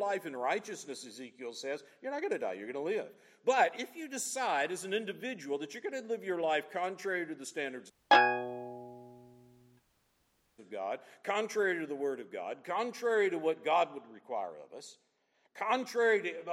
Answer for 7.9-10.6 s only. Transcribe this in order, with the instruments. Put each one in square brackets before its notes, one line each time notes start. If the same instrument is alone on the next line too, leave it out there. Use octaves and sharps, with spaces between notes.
[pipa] B2 D#4 G#5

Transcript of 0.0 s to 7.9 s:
life in righteousness, Ezekiel says, you're not going to die, you're going to live. But if you decide as an individual that you're going to live your life contrary to the standards